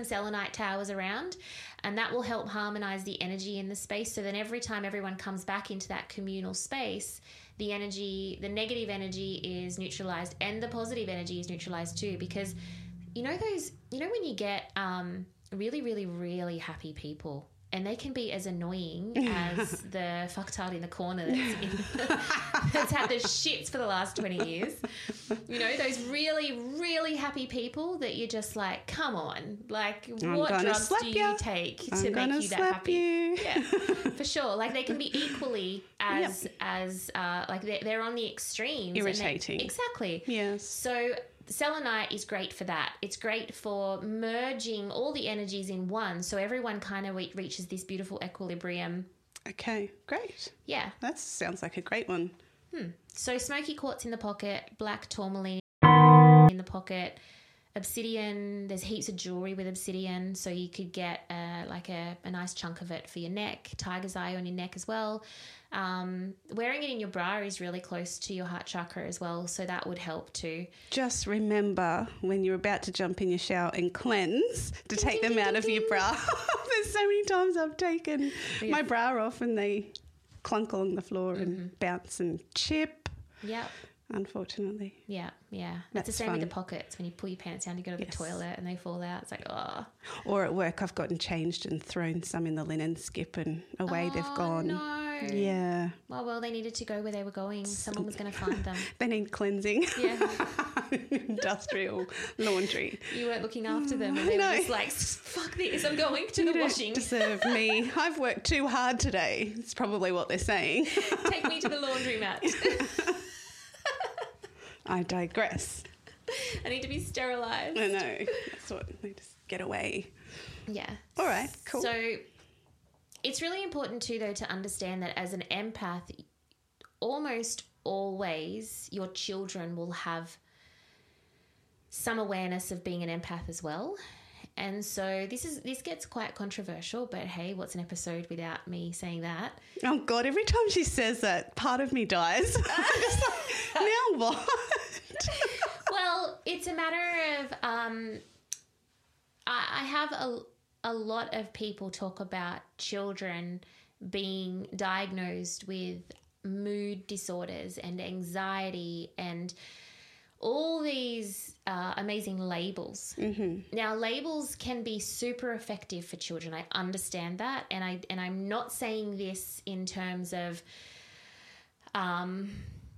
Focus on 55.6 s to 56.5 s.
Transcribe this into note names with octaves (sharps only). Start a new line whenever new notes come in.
D#3 B3 C6